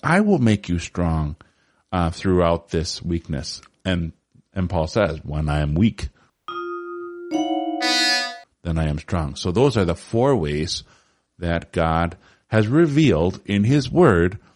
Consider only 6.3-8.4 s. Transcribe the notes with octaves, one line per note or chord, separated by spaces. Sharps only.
F4 D#6
D#4 E4 C#5 F5 F#5
B3